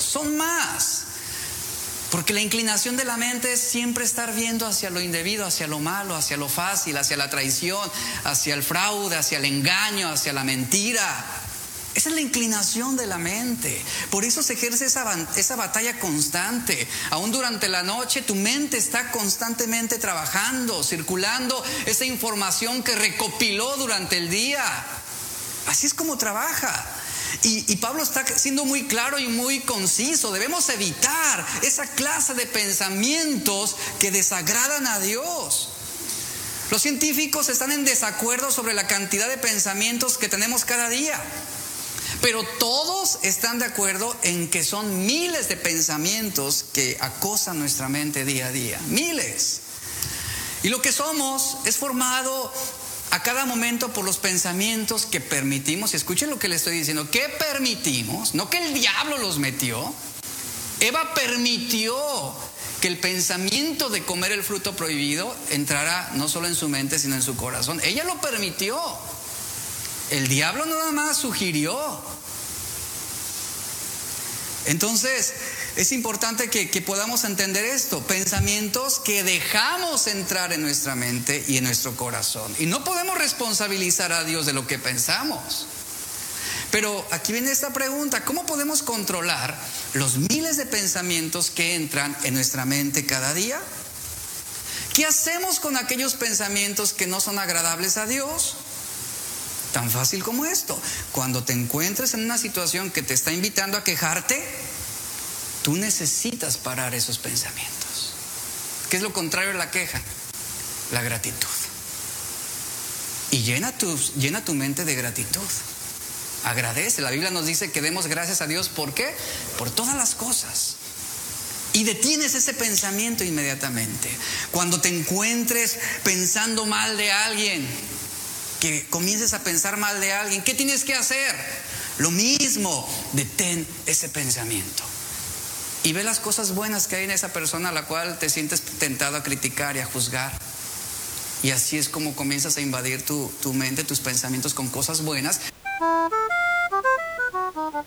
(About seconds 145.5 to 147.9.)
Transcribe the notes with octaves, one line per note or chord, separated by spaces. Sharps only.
G5
E4
A4
F5
G4
C5
E5
B4
F#4
D#4
D4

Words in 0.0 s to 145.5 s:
Son más. Porque la inclinación de la mente es siempre estar viendo hacia lo indebido, hacia lo malo, hacia lo fácil, hacia la traición, hacia el fraude, hacia el engaño, hacia la mentira. Esa es la inclinación de la mente. Por eso se ejerce esa, esa, batalla constante. Aún durante la noche tu mente está constantemente trabajando, circulando esa información que recopiló durante el día. Así es como trabaja. Y, y, Pablo está siendo muy claro y muy conciso. Debemos evitar esa clase de pensamientos que desagradan a Dios. Los científicos están en desacuerdo sobre la cantidad de pensamientos que tenemos cada día. Pero todos están de acuerdo en que son miles de pensamientos que acosan nuestra mente día a día. Miles. Y lo que somos es formado a cada momento por los pensamientos que permitimos. Y escuchen lo que le estoy diciendo. ¿Qué permitimos? No que el diablo los metió. Eva permitió que el pensamiento de comer el fruto prohibido entrara no solo en su mente, sino en su corazón. Ella lo permitió. El diablo nada más sugirió. Entonces, es importante que, podamos entender esto, pensamientos que dejamos entrar en nuestra mente y en nuestro corazón. Y no podemos responsabilizar a Dios de lo que pensamos. Pero aquí viene esta pregunta, ¿cómo podemos controlar los miles de pensamientos que entran en nuestra mente cada día? ¿Qué hacemos con aquellos pensamientos que no son agradables a Dios? Tan fácil como esto. Cuando te encuentres en una situación que te está invitando a quejarte, tú necesitas parar esos pensamientos. ¿Qué es lo contrario de la queja? La gratitud. Y llena tu, llena tu mente de gratitud. Agradece. La Biblia nos dice que demos gracias a Dios. ¿Por qué? Por todas las cosas. Y detienes ese pensamiento inmediatamente. Cuando te encuentres pensando mal de alguien, comiences a pensar mal de alguien, ¿qué tienes que hacer? Lo mismo, detén ese pensamiento. Y ve las cosas buenas que hay en esa persona a la cual te sientes tentado a criticar y a juzgar. Y así es como comienzas a invadir tu, tu mente, tus pensamientos con cosas buenas,